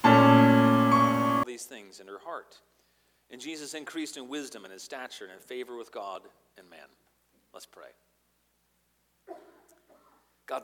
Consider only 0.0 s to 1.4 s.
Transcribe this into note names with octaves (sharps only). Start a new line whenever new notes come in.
A#2 A3 C#4 A5
C#6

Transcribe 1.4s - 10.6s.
these things in her heart. And Jesus increased in wisdom and in stature and in favor with God and man. Let's pray. God,